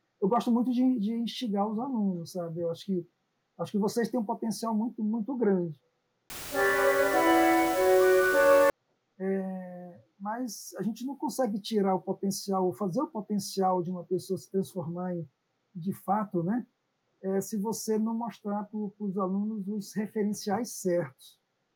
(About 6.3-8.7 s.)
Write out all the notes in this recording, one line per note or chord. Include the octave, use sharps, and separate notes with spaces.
C#4 G4 B4 D5
C#5
D5
E4 B4 D5 F#5
F#4 C#5
D6 F#6
D4 A#4 C#5